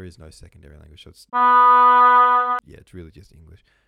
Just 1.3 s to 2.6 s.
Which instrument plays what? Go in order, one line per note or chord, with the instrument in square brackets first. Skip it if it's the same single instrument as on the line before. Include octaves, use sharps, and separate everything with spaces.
[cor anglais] B3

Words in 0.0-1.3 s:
is no secondary language, so it's